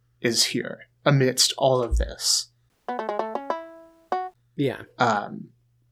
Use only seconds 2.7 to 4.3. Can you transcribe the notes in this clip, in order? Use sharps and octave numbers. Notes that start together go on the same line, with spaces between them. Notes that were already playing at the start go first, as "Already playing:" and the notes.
B3
A3
G#3
A3
C#4
E4
F#4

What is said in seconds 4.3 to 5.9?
Yeah. Um,